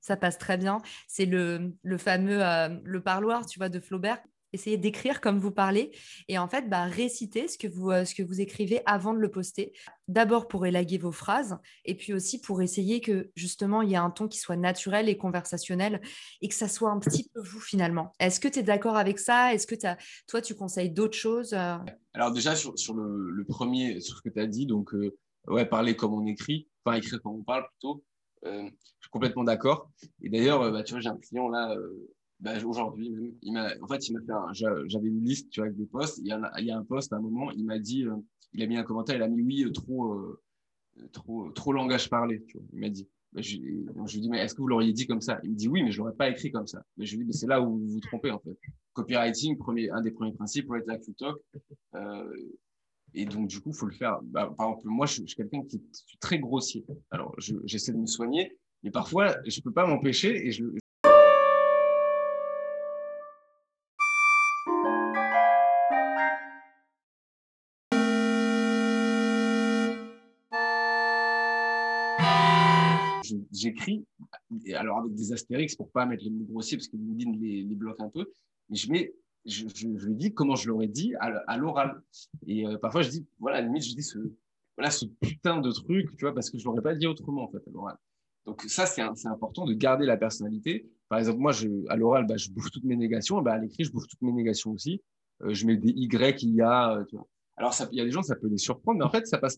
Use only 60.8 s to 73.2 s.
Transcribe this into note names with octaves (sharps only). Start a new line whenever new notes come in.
C#5 D5
D6
D#4 F4 G4
A3 C#5 G#5
C#5 G5 D6 G#6 B6
C#5 F5 G#5 B5
C#4 D#5 G5 A#6
A#5 F6 G6 G#6 A#6 C7
A3 C4 A#4
A#3 A5
E3 G4 F5 B5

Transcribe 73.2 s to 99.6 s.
j'écris, je, alors avec des astérix pour pas mettre les mots grossiers parce que LinkedIn les, les bloque un peu, mais je mets, je, je, lui dis comment je l'aurais dit à, l'oral. Et euh, parfois, je dis, voilà, à limite, je dis ce, voilà, ce putain de truc, tu vois, parce que je l'aurais pas dit autrement, en fait, à l'oral. Donc, ça, c'est important de garder la personnalité. Par exemple, moi, je, à l'oral, bah, je bouffe toutes mes négations, bah, à l'écrit, je bouffe toutes mes négations aussi. Euh, je mets des Y, il y a. Euh. Alors, il y a des gens, ça peut les surprendre, mais en fait, ça passe